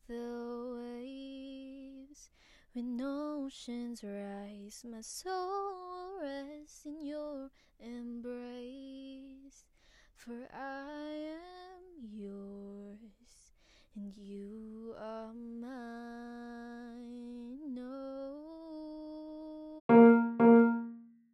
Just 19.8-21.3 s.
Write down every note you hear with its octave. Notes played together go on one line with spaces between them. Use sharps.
A#3
A#3